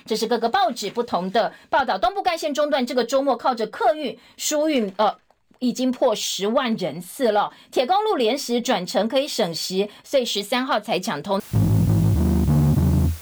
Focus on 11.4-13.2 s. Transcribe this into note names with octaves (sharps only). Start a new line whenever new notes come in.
A1 G#2 E3
A1 G#2 E3
D#2 D3 F#3 A#3
D#2 D3 F#3 A#3
E2 C#3 F#3